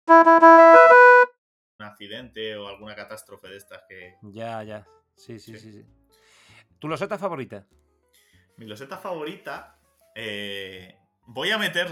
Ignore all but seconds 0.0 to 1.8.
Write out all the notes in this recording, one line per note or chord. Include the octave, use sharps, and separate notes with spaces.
E4
E4
E4
E5
B4
B4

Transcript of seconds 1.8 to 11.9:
accidente o alguna catástrofe de estas que... Ya, ya, sí, sí, sí, sí. ¿Tu loseta favorita? Mi loseta favorita eh, voy a meter